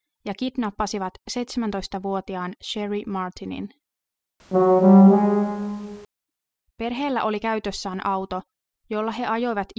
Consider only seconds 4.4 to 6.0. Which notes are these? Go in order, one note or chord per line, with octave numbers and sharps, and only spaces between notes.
F#3
G3
G#3